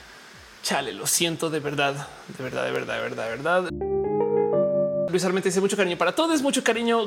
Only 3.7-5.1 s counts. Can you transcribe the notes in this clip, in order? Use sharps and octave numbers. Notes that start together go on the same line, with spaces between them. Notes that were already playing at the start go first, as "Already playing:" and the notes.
Already playing: D2 D3 G#3 D4 F4
G4
D3 G#3 D#4 G#4
A#4
G#4
D3 G3 C4 F4 D5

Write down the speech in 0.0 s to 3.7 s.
Chale, lo siento de verdad, de verdad, de verdad, de verdad, de verdad.